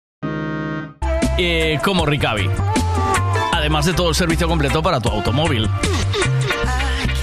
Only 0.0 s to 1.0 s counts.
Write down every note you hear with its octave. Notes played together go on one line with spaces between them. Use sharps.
C#2 D#3